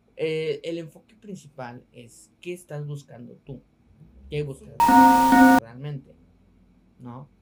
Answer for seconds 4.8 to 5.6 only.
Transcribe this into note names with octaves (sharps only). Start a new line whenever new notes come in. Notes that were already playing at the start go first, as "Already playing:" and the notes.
Already playing: A#5
C4
C4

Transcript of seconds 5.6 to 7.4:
realmente, ¿no?